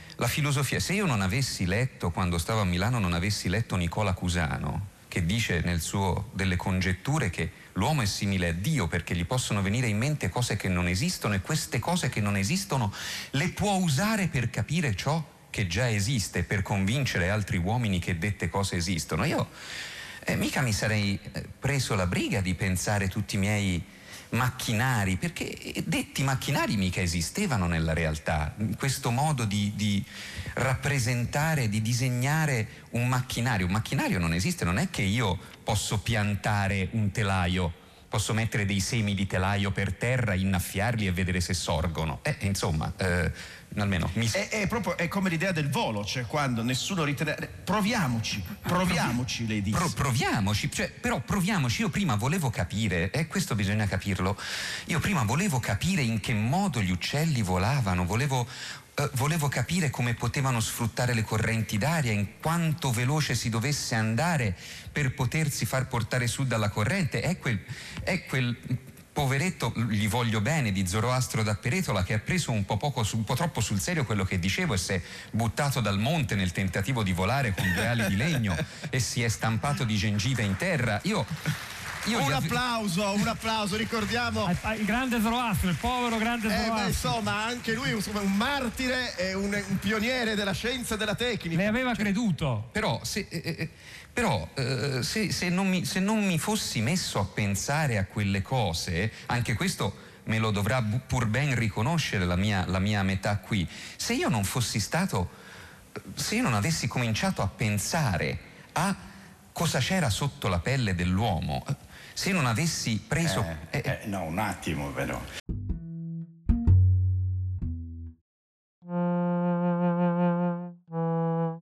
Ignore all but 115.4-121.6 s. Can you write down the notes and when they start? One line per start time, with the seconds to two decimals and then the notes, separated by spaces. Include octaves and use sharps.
115.49 G1
115.69 E3
116.49 A#3
116.67 F#2
117.62 E2
118.85 F3
120.90 E3